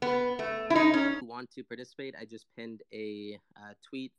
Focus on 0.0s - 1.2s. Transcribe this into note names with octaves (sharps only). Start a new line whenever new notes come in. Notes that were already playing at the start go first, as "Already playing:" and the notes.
B3
A3
E4
D#4
C#4